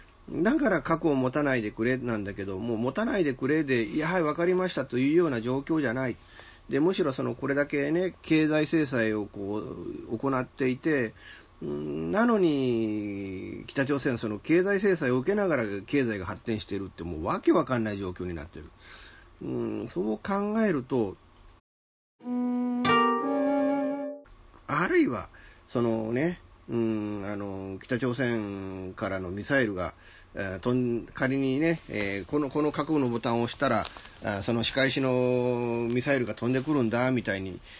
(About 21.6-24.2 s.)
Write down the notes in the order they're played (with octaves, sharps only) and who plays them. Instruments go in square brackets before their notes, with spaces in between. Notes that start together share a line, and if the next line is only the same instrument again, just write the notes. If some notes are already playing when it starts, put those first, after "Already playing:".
[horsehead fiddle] B3
[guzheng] G4 A#4
[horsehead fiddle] C#4 D5